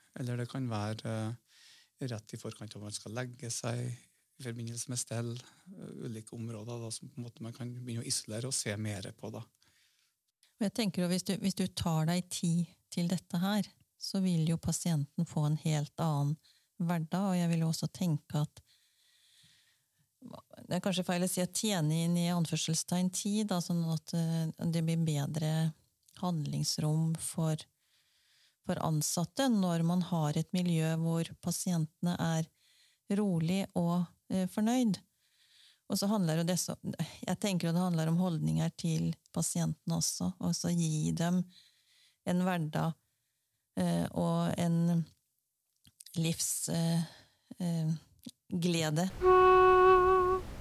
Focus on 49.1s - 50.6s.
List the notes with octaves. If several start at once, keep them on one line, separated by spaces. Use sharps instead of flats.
F#4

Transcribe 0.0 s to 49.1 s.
Eller det kan være eh, rett i forkant av at man skal legge seg i forbindelse med stell. Ulike områder da, som på en måte man kan begynne å isolere og se mer på. da. Og jeg tenker at hvis du, hvis du tar deg tid til dette her, så vil jo pasienten få en helt annen hverdag, og jeg vil jo også tenke at det er kanskje feil å si at tjene inn i anførselstegn tid, da, sånn at eh, det blir bedre handlingsrom for, for ansatte når man har et miljø hvor pasientene er rolig og eh, fornøyd. Og så handler det Jeg tenker det handler om holdninger til pasientene også, og så gi dem en hverdag eh, og en livsglede, glede,